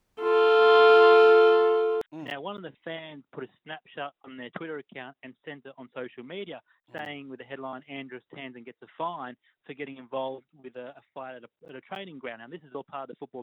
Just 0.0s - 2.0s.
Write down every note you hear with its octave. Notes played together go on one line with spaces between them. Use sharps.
F4 A4